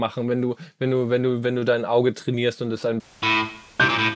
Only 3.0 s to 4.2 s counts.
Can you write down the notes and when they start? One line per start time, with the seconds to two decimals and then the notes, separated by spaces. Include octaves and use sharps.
3.23 A2
3.80 C3 G6
3.89 A#2
3.98 A2